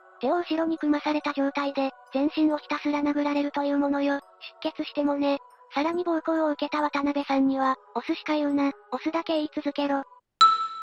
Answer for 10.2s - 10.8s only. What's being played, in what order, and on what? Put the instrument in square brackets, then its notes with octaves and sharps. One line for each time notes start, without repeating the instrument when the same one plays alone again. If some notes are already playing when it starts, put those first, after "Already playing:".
[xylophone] E6